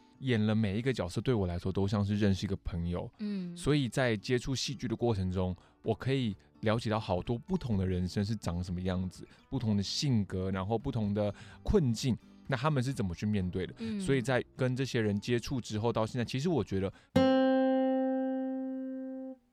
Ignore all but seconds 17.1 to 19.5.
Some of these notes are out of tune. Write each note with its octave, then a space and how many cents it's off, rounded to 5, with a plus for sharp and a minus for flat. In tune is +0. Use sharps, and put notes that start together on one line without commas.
C4 +5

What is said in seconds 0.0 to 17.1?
演了每一个角色对我来说都像是认识一个朋友。嗯，所以在接触戏剧的过程中，我可以了解到好多不同的人生是长什么样子，不同的性格，然后不同的困境，那他们是怎么去面对的？嗯，所以在跟这些人接触之后到现在，其实我觉得